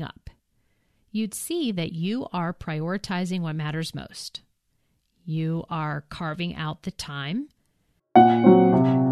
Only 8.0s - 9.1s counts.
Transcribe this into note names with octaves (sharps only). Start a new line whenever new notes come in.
A#2 F#5
F#3 C4
C3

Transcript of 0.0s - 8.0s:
up? You'd see that you are prioritizing what matters most. You are carving out the time,